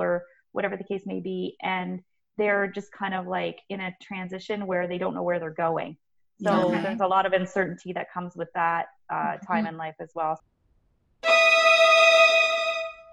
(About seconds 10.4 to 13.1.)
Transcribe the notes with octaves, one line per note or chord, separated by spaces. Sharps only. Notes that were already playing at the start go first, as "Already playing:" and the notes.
E5 D#6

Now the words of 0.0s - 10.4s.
or whatever the case may be and they're just kind of like in a transition where they don't know where they're going. So okay. there's a lot of uncertainty that comes with that uh, mm-hmm. time mm-hmm. in life as well.